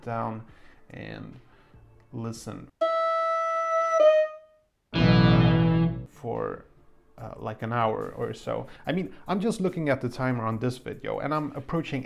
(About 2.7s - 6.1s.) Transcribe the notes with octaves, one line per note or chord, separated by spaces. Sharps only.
E5
D#5
A1 B2 E3 F#3